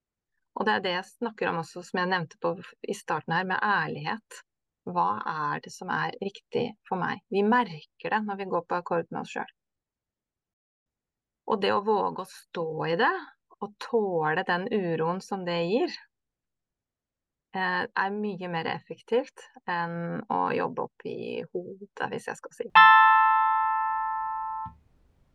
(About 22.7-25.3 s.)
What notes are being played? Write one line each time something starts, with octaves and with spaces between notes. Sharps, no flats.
A5 C6 E6 A6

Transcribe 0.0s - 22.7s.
Og det er det jeg snakker om også, som jeg nevnte på i starten her, med ærlighet. Hva er det som er riktig for meg? Vi merker det når vi går på akkord med oss sjøl. Og det å våge å stå i det, og tåle den uroen som det gir, eh, er mye mer effektivt enn å jobbe opp i hodet, hvis jeg skal si